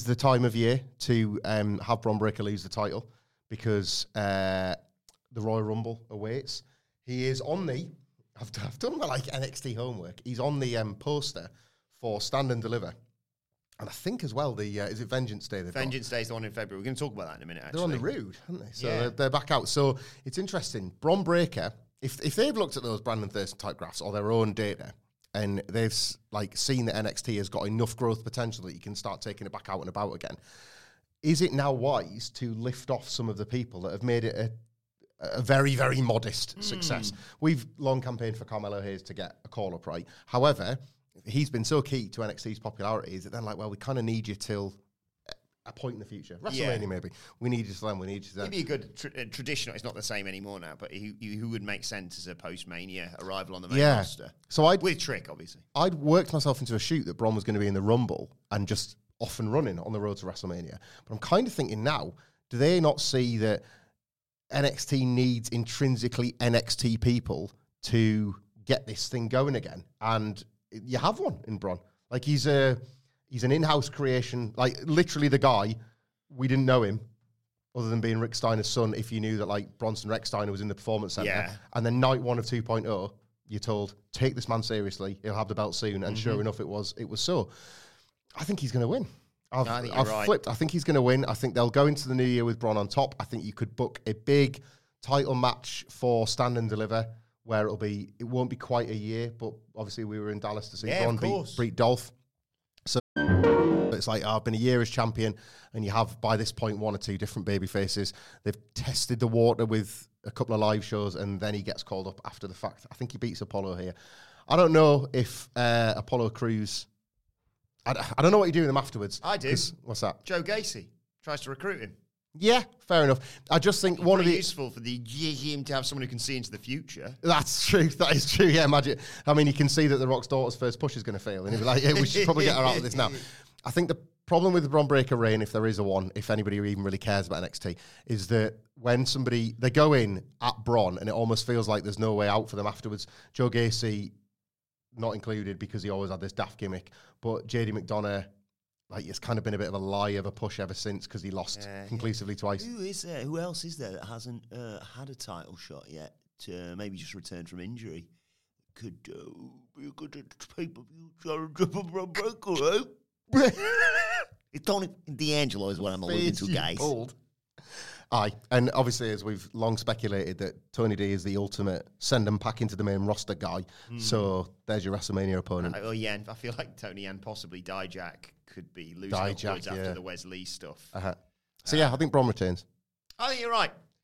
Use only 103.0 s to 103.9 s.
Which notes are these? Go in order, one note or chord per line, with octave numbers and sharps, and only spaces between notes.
D2 G6
F1 F#2
D2 F#4 A#4
E3
F#1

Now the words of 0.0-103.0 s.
the time of year to um, have Bron Breakker lose the title because uh, the Royal Rumble awaits. He is on the. I've, done- I've done my like NXT homework. He's on the um, poster for Stand and Deliver, and I think as well the uh, is it Vengeance Day? Vengeance Day is the one in February. We're going to talk about that in a minute. Actually, They're on the road, aren't they? So Yeah. they're, they're back out. So it's interesting. Bron Breakker, if if they've looked at those Brandon Thurston type graphs or their own data, and they've like seen that NXT has got enough growth potential that you can start taking it back out and about again, is it now wise to lift off some of the people that have made it a a very, very modest Hmm. success. We've long campaigned for Carmelo Hayes to get a call up, right? However, he's been so key to NXT's popularity is that then like, well, we kind of need you till a point in the future. WrestleMania, Yeah. maybe. We need you to then, we need you to then. Maybe a good tra- uh, traditional. It's not the same anymore now, but who, who would make sense as a post Mania arrival on the main Yeah. roster? So I'd- with Trick, obviously. I'd worked myself into a shoot that Bron was going to be in the Rumble and just off and running on the road to WrestleMania. But I'm kind of thinking now, do they not see that NXT needs intrinsically NXT people to get this thing going again? And you have one in Bron. Like he's a he's an in-house creation. Like literally the guy, we didn't know him other than being Rick Steiner's son. If you knew that like Bronson Rechsteiner was in the performance center, Yeah. and then night one of 2.0, you're told take this man seriously. He'll have the belt soon, and sure mm-hmm. enough, it was it was so. I think he's going to win. I've, I think I've right. flipped. I think he's going to win. I think they'll go into the new year with Bron on top. I think you could book a big title match for Stand and Deliver, where it'll be. It won't be quite a year, but obviously we were in Dallas to see Yeah, Bron beat, beat Dolph. So